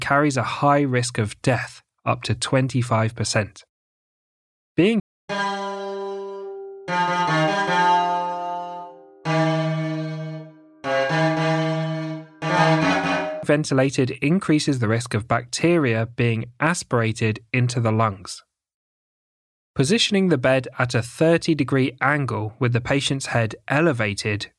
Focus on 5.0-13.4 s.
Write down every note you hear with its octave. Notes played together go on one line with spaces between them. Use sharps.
G3
F3
F3
D#3
G3
F3
D#3
C3
D#3
D#3
D#3
F3
D#3
F2
F2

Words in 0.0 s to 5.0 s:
carries a high risk of death, up to 25%. Being